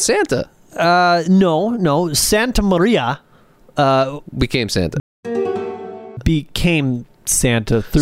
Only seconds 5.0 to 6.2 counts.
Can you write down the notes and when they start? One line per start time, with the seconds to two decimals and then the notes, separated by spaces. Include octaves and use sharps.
5.25 A#3
5.35 G4
5.45 F#4
5.56 A3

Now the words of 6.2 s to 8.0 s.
became Santa through.